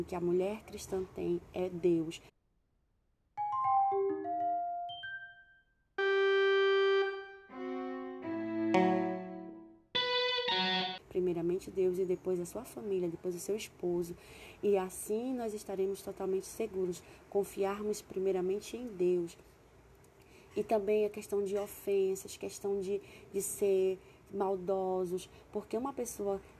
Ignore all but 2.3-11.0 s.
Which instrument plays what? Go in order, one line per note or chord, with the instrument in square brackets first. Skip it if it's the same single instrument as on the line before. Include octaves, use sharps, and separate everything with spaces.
[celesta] G#5
C6
G5
G4
D#4
F5
F5
G7
G6
[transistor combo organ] G4
[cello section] C4 F#4
A2 E4
[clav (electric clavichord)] F#3
[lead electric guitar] B4
F#4 A#5